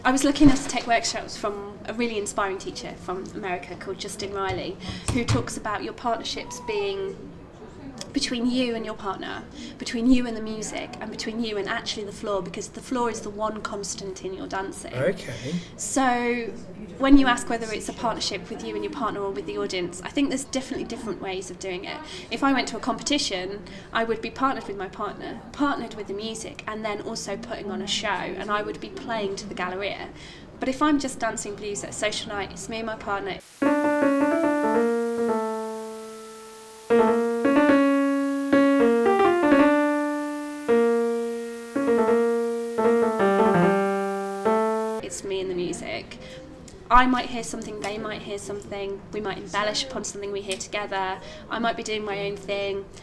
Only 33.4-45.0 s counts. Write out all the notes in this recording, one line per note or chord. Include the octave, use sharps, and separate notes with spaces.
C#4
D4
D4
C#4
D4
E4
D4
A3
A#3
A#3
A3
A#3
A3
A#3
C#4
D4
C#4
C#4
A#3
G4
G4
F4
D4
C#4
D4
A#3
C#4
A#3
A3
A#3
A3
A#3
A3
G3
A3
G3
F3
G3
A3